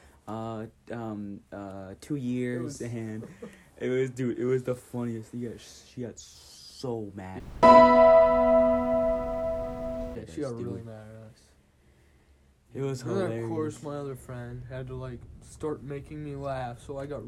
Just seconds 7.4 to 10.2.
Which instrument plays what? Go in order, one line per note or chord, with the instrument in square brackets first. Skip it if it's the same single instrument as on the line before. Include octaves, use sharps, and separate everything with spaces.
[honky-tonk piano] B3 E5 B5